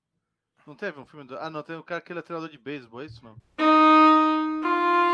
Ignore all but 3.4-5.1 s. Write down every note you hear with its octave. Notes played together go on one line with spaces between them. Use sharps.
D#4
F4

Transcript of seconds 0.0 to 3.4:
Não teve um filme do... Ah, não, tem o cara que ele é treinador de beisebol, é isso não?